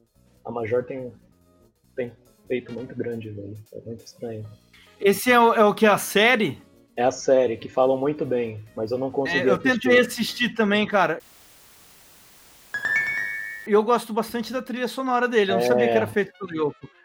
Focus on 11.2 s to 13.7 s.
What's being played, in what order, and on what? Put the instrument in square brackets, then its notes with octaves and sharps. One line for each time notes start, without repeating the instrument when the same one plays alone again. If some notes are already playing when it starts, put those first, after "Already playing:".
[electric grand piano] G#6
A6
C#7
A6
A#6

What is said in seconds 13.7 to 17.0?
E eu gosto bastante da trilha sonora dele. Eu não É. sabia que era feito pelo Yoko.